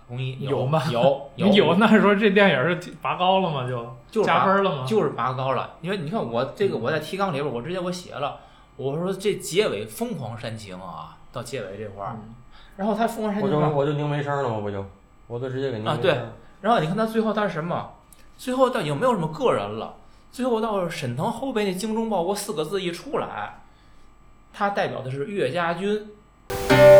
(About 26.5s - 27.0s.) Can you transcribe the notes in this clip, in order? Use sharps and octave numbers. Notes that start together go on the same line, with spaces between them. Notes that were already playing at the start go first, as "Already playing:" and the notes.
Already playing: G4 B4
C3 G3 D4